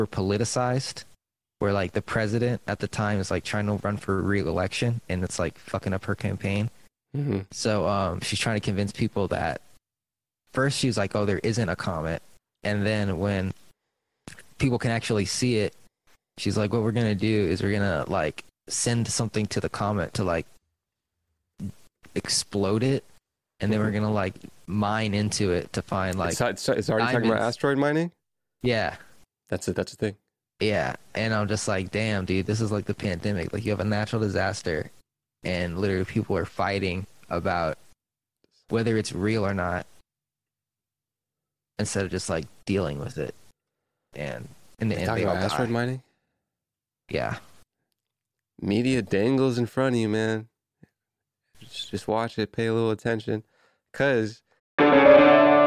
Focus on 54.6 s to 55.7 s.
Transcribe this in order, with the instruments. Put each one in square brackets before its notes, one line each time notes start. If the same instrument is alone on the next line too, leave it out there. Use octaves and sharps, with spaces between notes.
[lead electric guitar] D3 [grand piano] A4
[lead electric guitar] C#3 [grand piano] C#5
[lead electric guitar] C#3 [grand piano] D5
[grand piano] C#5
[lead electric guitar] D3 [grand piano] D5
[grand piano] E5
E5